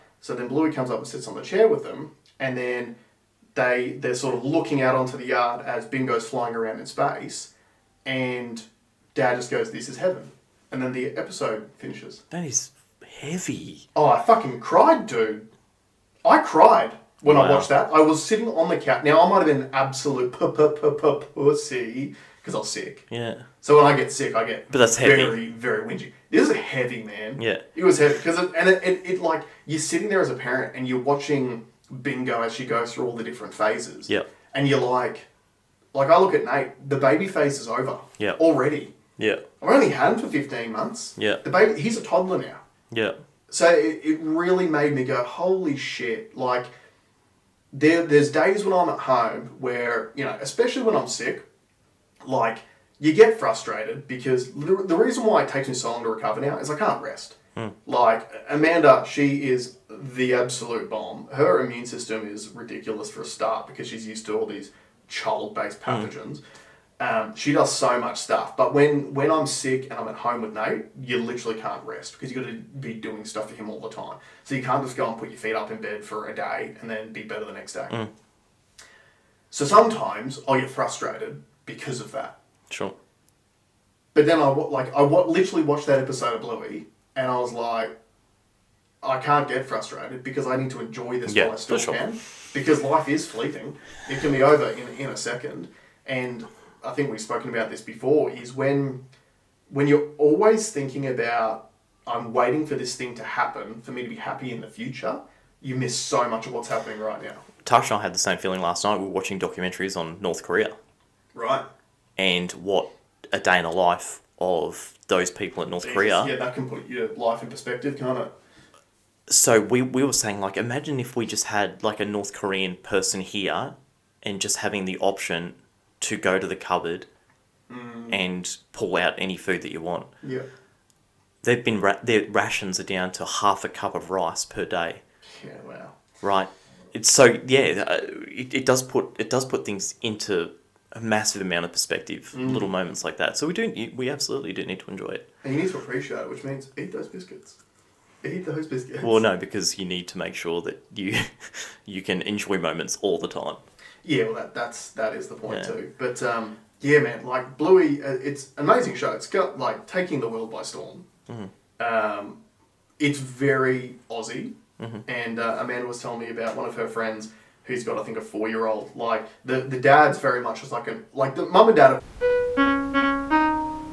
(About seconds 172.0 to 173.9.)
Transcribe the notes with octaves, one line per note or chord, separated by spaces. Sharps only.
B4
C#4
C#4
D#4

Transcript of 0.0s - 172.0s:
So then Bluey comes up and sits on the chair with them, and then they they're sort of looking out onto the yard as Bingo's flying around in space, and Dad just goes, "This is heaven," and then the episode finishes. That is heavy. Oh, I fucking cried, dude. I cried when I watched that. I was sitting on the couch. Now I might have been an absolute pu- pu- pu- pu- pussy because I was sick. Yeah. So when I get sick, I get But that's heavy. very, very whingy. This is heavy, man. Yeah. It was heavy because it, and it, it, it like you're sitting there as a parent and you're watching Bingo as she goes through all the different phases. Yep. And you're like, like I look at Nate, the baby phase is over. Yeah. Already. Yeah. I've only had him for 15 months. Yeah. The baby, he's a toddler now. Yeah. So it, it really made me go, holy shit. Like, there, there's days when I'm at home where, you know, especially when I'm sick, like, you get frustrated because the, reason why it takes me so long to recover now is I can't rest. Hmm. Like, Amanda, she is the absolute bomb. Her immune system is ridiculous for a start because she's used to all these child based hmm. pathogens. Um, she does so much stuff, but when when I'm sick and I'm at home with Nate, you literally can't rest because you've got to be doing stuff for him all the time. So you can't just go and put your feet up in bed for a day and then be better the next day. Hmm. So sometimes I'll get frustrated because of that. Sure. But then I like I literally watched that episode of Bluey, and I was like, I can't get frustrated because I need to enjoy this Yeah, while I still sure. can. Because life is fleeting; it can be over in, in a second. And I think we've spoken about this before. Is when when you're always thinking about I'm waiting for this thing to happen for me to be happy in the future. You miss so much of what's happening right now. Tash and I had the same feeling last night. We were watching documentaries on North Korea Right. and what a day in the life of those people in North Korea. Yeah, that can put your life in perspective, can't it? So we, we were saying like imagine if we just had like a North Korean person here and just having the option to go to the cupboard and pull out any food that you want. Yeah. They've been ra- their rations are down to half a cup of rice per day, Yeah. Wow. right? It's so yeah, uh, it, it does put it does put things into a massive amount of perspective. Little moments like that. So we do we absolutely do need to enjoy it. And you need to appreciate it, which means eat those biscuits. Eat those biscuits. Well, no, because you need to make sure that you you can enjoy moments all the time. Yeah, well, that that's that is the point Yeah. too. But um, yeah, man, like Bluey, uh, it's amazing show. It's got like taking the world by storm. Um, it's very Aussie, and uh, Amanda was telling me about one of her friends who's got I think a four year old. Like the the dad's very much just like a like the mum and dad are